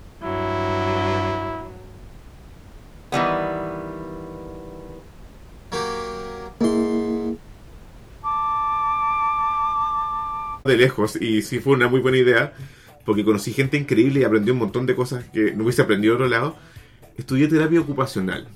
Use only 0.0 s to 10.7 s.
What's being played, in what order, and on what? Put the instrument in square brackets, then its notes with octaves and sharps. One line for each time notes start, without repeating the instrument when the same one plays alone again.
[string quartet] G2 F#3 [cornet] E4
[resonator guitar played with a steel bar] D#3 E3 G3 B3
[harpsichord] F#3 A#3 G4
[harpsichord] G#2 C6 [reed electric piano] A#3 E4
[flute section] A5 D6